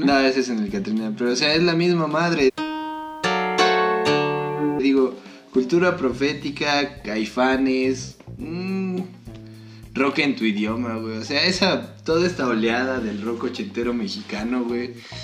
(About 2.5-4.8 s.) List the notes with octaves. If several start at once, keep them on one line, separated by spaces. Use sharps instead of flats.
D#4
F#3 A4 D5 F5
A3 F#4 A4 C5 C#5 F#5
D3 D4 A#5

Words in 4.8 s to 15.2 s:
Digo, cultura profética, caifanes, mm, rock en tu idioma, güey. O sea, esa, toda esta oleada del rock ochentero mexicano, güey.